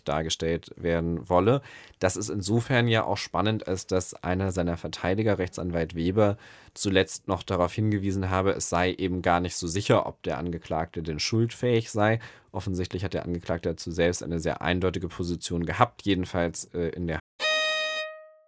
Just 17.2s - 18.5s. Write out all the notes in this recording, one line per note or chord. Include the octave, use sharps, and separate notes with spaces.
D#5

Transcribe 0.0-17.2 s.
dargestellt werden wolle. Das ist insofern ja auch spannend, als dass einer seiner Verteidiger, Rechtsanwalt Weber, zuletzt noch darauf hingewiesen habe, es sei eben gar nicht so sicher, ob der Angeklagte denn schuldfähig sei. Offensichtlich hat der Angeklagte dazu selbst eine sehr eindeutige Position gehabt, jedenfalls äh, in der